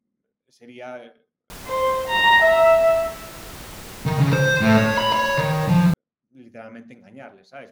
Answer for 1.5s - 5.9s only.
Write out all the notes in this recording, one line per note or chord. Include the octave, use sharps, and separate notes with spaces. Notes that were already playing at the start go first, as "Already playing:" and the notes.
C5
A#5
E5
D#3
C#3
C5
A2
C#5
B5
C#5
D#3
F3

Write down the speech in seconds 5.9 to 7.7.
literalmente engañarle, ¿sabes?